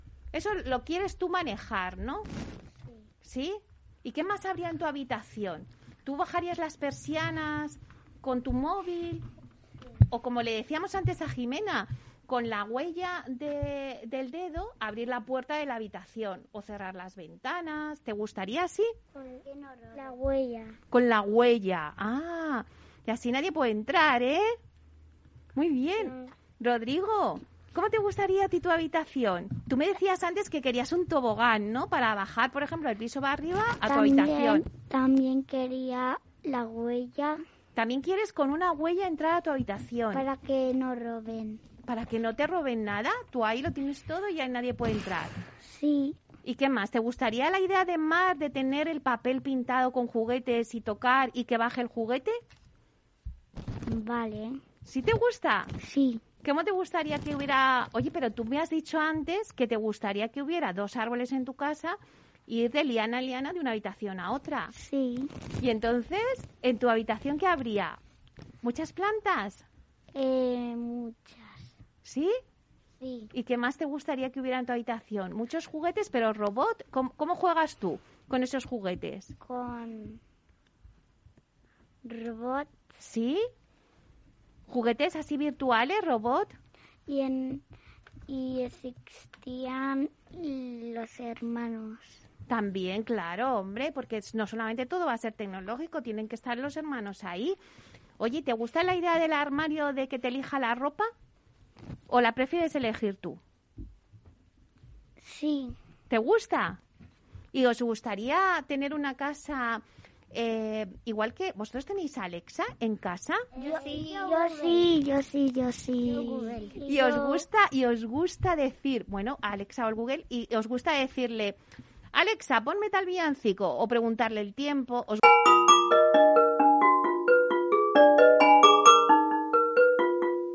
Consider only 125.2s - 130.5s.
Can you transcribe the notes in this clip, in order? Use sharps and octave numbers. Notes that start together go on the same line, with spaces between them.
A#4 G#5 B5
F4 B5 D#6
F4 A#5 D6
A#4 D#5
D4 D#5
A#4
D4
F#4
F4
B4
F4
G#4
D4 D5
B4 D#5
D4 G#5 B5
G#4 A#5 D6
A#4 A#5 D6
D#4
D#4
A#4
B4
F4
F4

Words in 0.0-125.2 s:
Eso lo quieres tú manejar, ¿no? ¿Sí? ¿Y qué más habría en tu habitación? ¿Tú bajarías las persianas con tu móvil? O como le decíamos antes a Jimena, con la huella de- del dedo, abrir la puerta de la habitación o cerrar las ventanas. ¿Te gustaría así? la huella. Con la huella. Ah, y así nadie puede entrar, ¿eh? Muy bien. Rodrigo, ¿cómo te gustaría a ti tu habitación? Tú me decías antes que querías un tobogán, ¿no? Para bajar, por ejemplo, del piso para arriba a tu habitación. también quería la huella También quieres con una huella entrar a tu habitación. para que no roben. Para que no te roben nada. Tú ahí lo tienes todo y ahí nadie puede entrar. Sí, ¿Y qué más? ¿Te gustaría la idea de Mar de tener el papel pintado con juguetes y tocar y que baje el juguete? vale. ¿Sí te gusta? Sí, ¿Cómo te gustaría que hubiera... Oye, pero tú me has dicho antes que te gustaría que hubiera dos árboles en tu casa y ir de liana a liana de una habitación a otra. sí. Y entonces, ¿en tu habitación qué habría? ¿Muchas plantas? Eh, muchas. ¿Sí? Sí. ¿Y qué más te gustaría que hubiera en tu habitación? Muchos juguetes, pero robot. ¿Cómo, cómo juegas tú con esos juguetes? Con robot ¿Sí? ¿Juguetes así virtuales, robot? y en y existían los hermanos. También, claro, hombre, porque no solamente todo va a ser tecnológico, tienen que estar los hermanos ahí. Oye, ¿te gusta la idea del armario de que te elija la ropa? ¿O la prefieres elegir tú? Sí, ¿Te gusta? ¿Y os gustaría tener una casa eh, igual que vosotros tenéis a Alexa en casa? yo sí, yo sí, yo sí, yo sí. Y os gusta y os gusta decir, bueno, a Alexa o al Google y os gusta decirle, Alexa, ponme tal villancico o preguntarle el tiempo. ¿Os